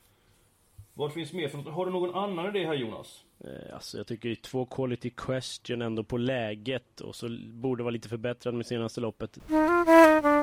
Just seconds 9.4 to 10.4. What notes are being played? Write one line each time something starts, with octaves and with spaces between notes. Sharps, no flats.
D#4
F4
E4
D#4
D4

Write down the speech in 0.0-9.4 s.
Vad finns mer för något? Har du någon annan idé här Jonas? Eh, Alltså jag tycker två quality question ändå på läget och så borde vara lite förbättrad med senaste loppet.